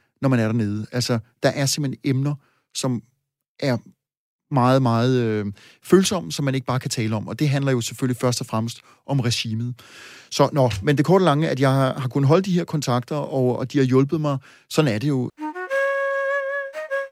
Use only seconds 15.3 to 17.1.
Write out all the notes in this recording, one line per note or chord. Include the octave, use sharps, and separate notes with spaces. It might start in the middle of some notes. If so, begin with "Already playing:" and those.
D#4
F#4
C#5
D#5
C#5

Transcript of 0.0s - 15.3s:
når man er dernede. Altså, der er simpelthen emner, som er meget, meget øh, følsom, som man ikke bare kan tale om. Og det handler jo selvfølgelig først og fremmest om regimet. Så, nå, men det korte lange, at jeg har, har kunnet holde de her kontakter, og, og de har hjulpet mig. Sådan er det jo.